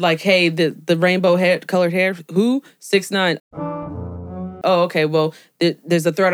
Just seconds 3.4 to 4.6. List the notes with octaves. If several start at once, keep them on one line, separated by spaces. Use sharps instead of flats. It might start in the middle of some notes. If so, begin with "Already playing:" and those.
E3 D4
F2 A#2
F#3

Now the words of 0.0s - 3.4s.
like, hey, the, the rainbow hair, colored hair, who? Six nine.